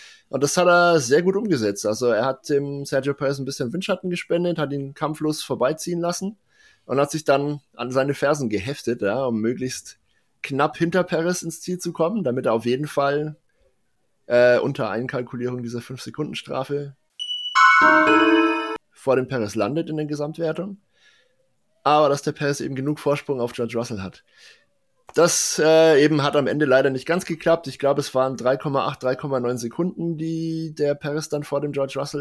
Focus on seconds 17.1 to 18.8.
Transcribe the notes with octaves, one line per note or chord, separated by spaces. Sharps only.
F#7
C6 C#6 E6 F#6 C#7
D#4
E4 A4 D#7 F#7